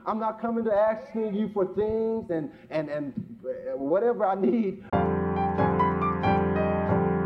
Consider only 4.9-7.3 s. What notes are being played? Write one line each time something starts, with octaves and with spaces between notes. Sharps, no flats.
F2 D3 G3 F5
G5
F2 D3 G3 G#5
B5
D6
F2 D3 G3 G5
D#5
F2 D3 G3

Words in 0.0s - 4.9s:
I'm not coming to asking you for things and, and, and uh, whatever I need.